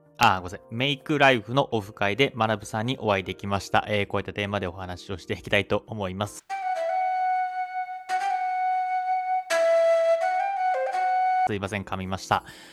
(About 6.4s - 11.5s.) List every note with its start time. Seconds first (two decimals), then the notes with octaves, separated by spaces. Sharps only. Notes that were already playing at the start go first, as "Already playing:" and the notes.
6.50 G5
6.62 F#5
6.76 E5
6.89 F#5
8.09 F#5
8.20 G5
8.30 F#5
9.50 E5
10.21 F#5
10.40 G5
10.57 F#5
10.74 C5
10.87 G5
10.93 F#5